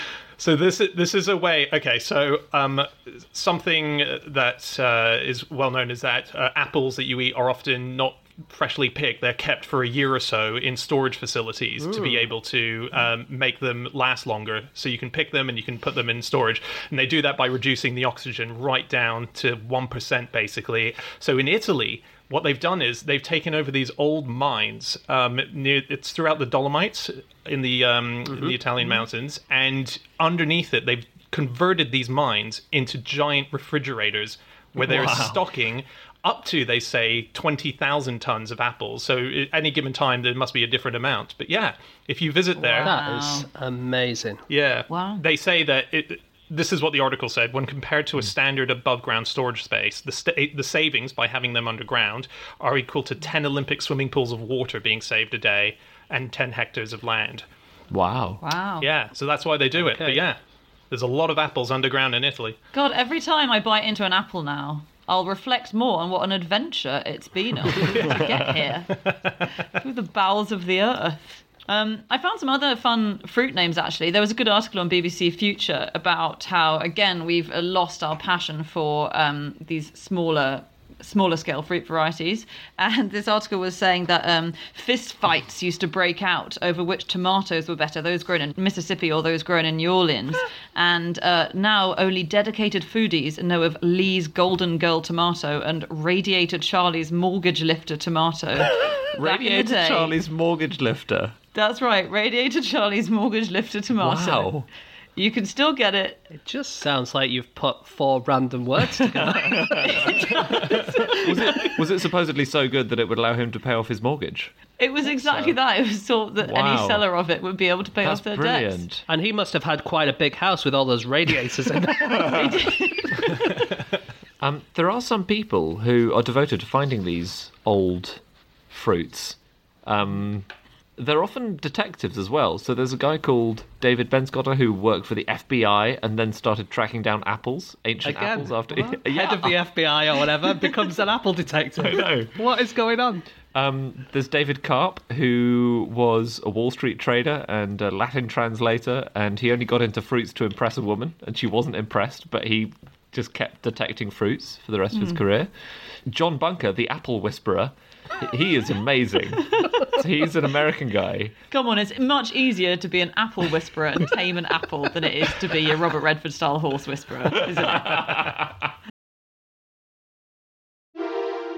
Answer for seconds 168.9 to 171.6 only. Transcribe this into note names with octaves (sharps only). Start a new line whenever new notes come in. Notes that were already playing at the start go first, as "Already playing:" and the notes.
E4 F4 G4 A#4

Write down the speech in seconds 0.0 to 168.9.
So this is, this is a way. Okay, so um, something that uh, is well known is that uh, apples that you eat are often not freshly picked. They're kept for a year or so in storage facilities to be able to um, make them last longer. So you can pick them and you can put them in storage, and they do that by reducing the oxygen right down to one percent, basically. So in Italy. What they've done is they've taken over these old mines. Um, near, it's throughout the Dolomites in the um, in the Italian mountains, and underneath it, they've converted these mines into giant refrigerators where they're stocking up to they say 20,000 tons of apples. So at any given time there must be a different amount. But yeah, if you visit there, That is amazing. yeah. Wow. They say that it. This is what the article said. When compared to a hmm. standard above ground storage space, the sta- the savings by having them underground are equal to 10 Olympic swimming pools of water being saved a day and 10 hectares of land. Wow. Wow. Yeah, so that's why they do it. But yeah, there's a lot of apples underground in Italy. God, every time I bite into an apple now, I'll reflect more on what an adventure it's been on to get here through the bowels of the earth. Um, I found some other fun fruit names actually. There was a good article on BBC Future about how, again, we've uh, lost our passion for um, these smaller smaller scale fruit varieties. And this article was saying that um, fist fights used to break out over which tomatoes were better, those grown in Mississippi or those grown in New Orleans. and uh, now only dedicated foodies know of Lee's Golden Girl tomato and Radiator Charlie's Mortgage Lifter tomato. the Radiator. Charlie's mortgage lifter. That's right, Radiator Charlie's mortgage lifter tomato. Wow. You can still get it. It just sounds like you've put four random words together. Was it, was it supposedly so good that it would allow him to pay off his mortgage? It was exactly that. It was thought that Wow. any seller of it would be able to pay That's off their debts. brilliant. and he must have had quite a big house with all those radiators in it. Um, there are some people who are devoted to finding these old fruits. Um, they're often detectives as well. So there's a guy called David Benscoter who worked for the FBI and then started tracking down apples, ancient Again, apples after. Yeah. head of the FBI or whatever becomes an Apple detective. I know. What is going on? Um, there's David Karp, who was a Wall Street trader and a Latin translator, and he only got into fruits to impress a woman, and she wasn't impressed, but he just kept detecting fruits for the rest of his career. John Bunker, the apple whisperer, he- is amazing. So he's an American guy. Come on, it's much easier to be an apple whisperer and tame an apple than it is to be a Robert Redford style horse whisperer, isn't it?